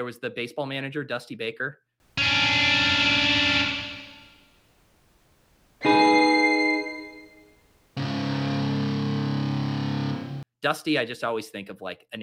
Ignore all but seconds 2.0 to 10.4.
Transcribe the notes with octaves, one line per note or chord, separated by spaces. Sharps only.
C#4 D4
D#4 G#4 B4 C7
G#2 C#3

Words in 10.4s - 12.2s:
Dusty, I just always think of like an